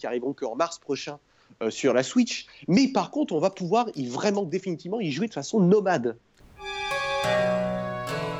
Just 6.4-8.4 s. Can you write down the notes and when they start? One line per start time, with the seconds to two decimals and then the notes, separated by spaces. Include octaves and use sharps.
6.58 G4 G#5 D6
6.91 C#5
7.24 B2 F#3
7.65 C#5
8.07 D3 E3 E4